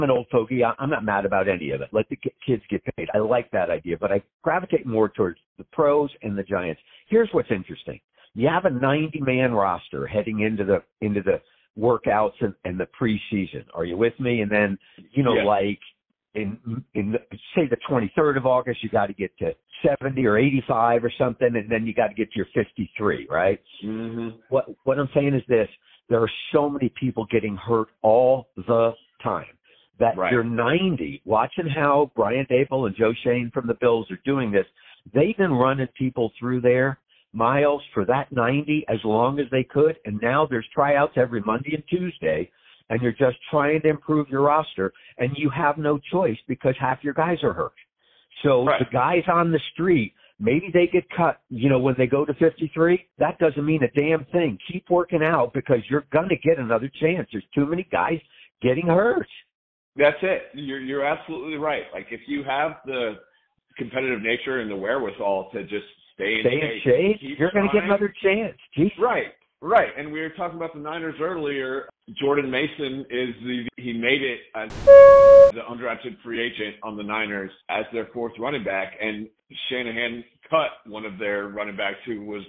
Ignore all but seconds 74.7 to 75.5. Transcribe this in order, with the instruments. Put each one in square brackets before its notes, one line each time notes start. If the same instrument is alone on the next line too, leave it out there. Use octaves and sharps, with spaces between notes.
[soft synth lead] C#5